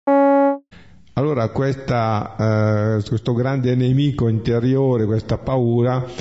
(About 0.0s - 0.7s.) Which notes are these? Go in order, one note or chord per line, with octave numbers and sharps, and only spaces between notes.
C#4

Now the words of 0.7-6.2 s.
Allora questa, eh, questo grande nemico interiore, questa paura,